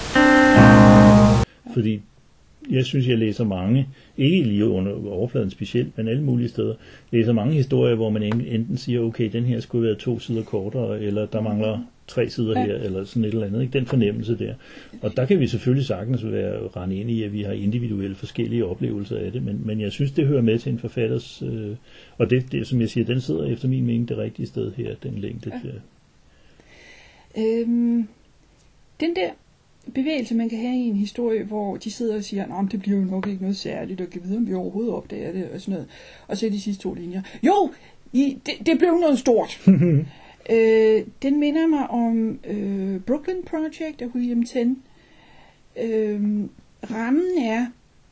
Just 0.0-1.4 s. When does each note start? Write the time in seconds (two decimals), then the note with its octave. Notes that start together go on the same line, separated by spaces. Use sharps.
0.15 C4 D4
0.54 C2 A#2 G#3 G6